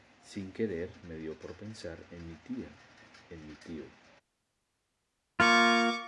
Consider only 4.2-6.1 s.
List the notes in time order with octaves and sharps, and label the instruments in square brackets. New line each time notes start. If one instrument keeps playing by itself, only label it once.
[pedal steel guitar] A#3 F4 [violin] C#6 D6